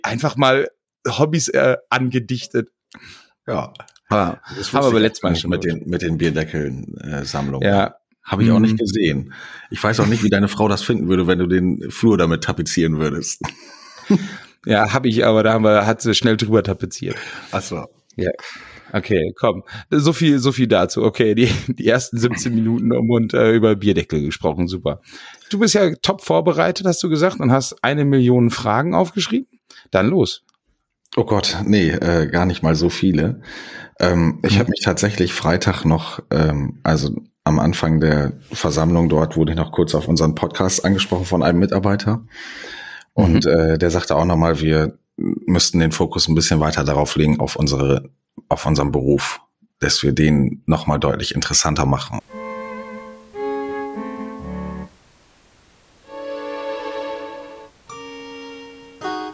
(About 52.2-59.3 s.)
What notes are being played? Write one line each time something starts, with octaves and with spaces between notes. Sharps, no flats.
A3 C5
C#4 G#4
A3 C4
D2 F#3
D4 E4 A4 B4 C#5 D5
C#4 A#4 D6
D#4 F#4 G#4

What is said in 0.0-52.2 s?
Einfach mal Hobbys äh, angedichtet. Ja. ja das haben wir letztes Mal schon mit den, mit den Bierdeckeln-Sammlungen. Äh, ja. Habe ich auch nicht mhm. gesehen. Ich weiß auch nicht, wie deine Frau das finden würde, wenn du den Flur damit tapezieren würdest. Ja, habe ich, aber da haben wir, hat sie schnell drüber tapeziert. Ach so. Ja. Okay, komm. So viel, so viel dazu. Okay, die, die ersten 17 Minuten um und äh, über Bierdeckel gesprochen. Super. Du bist ja top vorbereitet, hast du gesagt, und hast eine Million Fragen aufgeschrieben. Dann los. Oh Gott, nee, äh, gar nicht mal so viele. Ähm, ich habe mich tatsächlich Freitag noch, ähm, also am Anfang der Versammlung dort wurde ich noch kurz auf unseren Podcast angesprochen von einem Mitarbeiter. Und mhm. äh, der sagte auch nochmal, wir müssten den Fokus ein bisschen weiter darauf legen, auf unsere auf unserem Beruf, dass wir den nochmal deutlich interessanter machen.